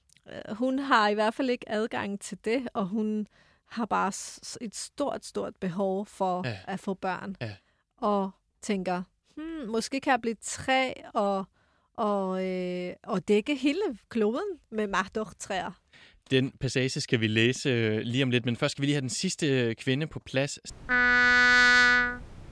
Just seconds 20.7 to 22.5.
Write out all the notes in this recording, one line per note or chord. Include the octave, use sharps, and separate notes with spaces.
B3